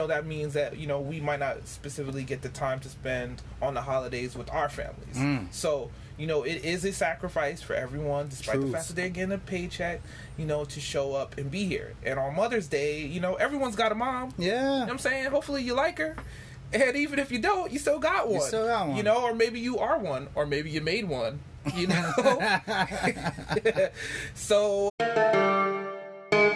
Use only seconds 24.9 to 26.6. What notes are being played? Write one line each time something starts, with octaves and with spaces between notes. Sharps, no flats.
A#3
A3
G3
G#3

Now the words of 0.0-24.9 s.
know that means that you know we might not specifically get the time to spend on the holidays with our families. Mm. So you know it is a sacrifice for everyone, despite Truth. the fact that they're getting a paycheck. You know to show up and be here. And on Mother's Day, you know everyone's got a mom. Yeah you know what I'm saying? Hopefully you like her. And even if you don't, you still got one. you still got one. You know, or maybe you are one, or maybe you made one. You know. so